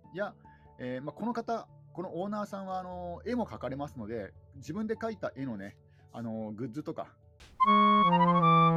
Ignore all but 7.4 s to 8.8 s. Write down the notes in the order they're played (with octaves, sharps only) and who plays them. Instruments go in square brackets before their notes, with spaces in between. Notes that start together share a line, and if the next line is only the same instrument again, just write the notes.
[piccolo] C6
[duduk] G#3 [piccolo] C#6
[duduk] F3
[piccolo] A#5
B5
C6
C#6
[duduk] E3 [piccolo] D6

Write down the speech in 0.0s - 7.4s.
や、えー、まあ、この方、このオーナーさんはあの絵も描かれますので、自分で描いた絵のね、あのグッズとか、